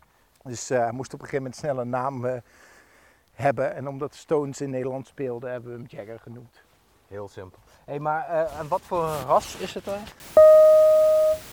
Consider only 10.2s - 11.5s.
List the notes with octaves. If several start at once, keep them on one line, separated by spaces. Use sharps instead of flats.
D#5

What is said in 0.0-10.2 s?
Dus eh, hij moest op een gegeven moment snel een naam hebben. En omdat Stones in Nederland speelden, hebben we hem Jagger genoemd. Heel simpel. Hey, maar en wat voor een ras is het dan?